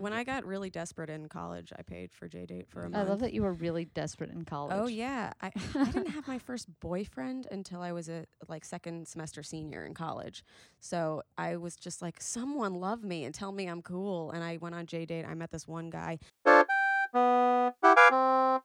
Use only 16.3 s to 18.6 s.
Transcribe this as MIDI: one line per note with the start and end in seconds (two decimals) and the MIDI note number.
16.46 16.61 62
16.46 16.61 65
16.46 16.61 69
16.46 16.61 72
16.46 16.61 73
16.69 17.04 79
17.14 17.68 59
17.83 17.93 64
17.83 17.93 67
17.83 17.93 78
17.96 18.08 71
17.96 18.08 77
17.96 18.08 80
17.96 18.08 86
18.11 18.56 60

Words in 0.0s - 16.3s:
When I got really desperate in college, I paid for J date for a month. I love that you were really desperate in college. Oh yeah, I, I didn't have my first boyfriend until I was a like second semester senior in college. So I was just like, someone love me and tell me I'm cool. And I went on J date. I met this one guy.